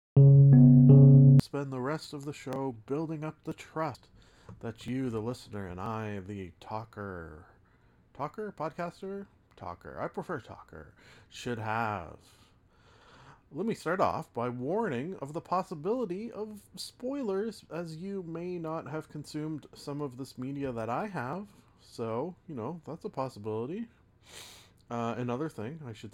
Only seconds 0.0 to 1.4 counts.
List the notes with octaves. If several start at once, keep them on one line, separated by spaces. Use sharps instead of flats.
C#3
B3
C#3